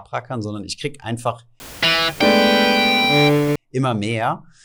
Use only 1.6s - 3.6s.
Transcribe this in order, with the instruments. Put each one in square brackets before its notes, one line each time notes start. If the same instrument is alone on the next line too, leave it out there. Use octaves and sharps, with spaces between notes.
[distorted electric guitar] E3
[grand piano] G#3 A3 D4 [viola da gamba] B3 B4 [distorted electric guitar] G5
[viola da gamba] D3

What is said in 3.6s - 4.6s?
immer mehr.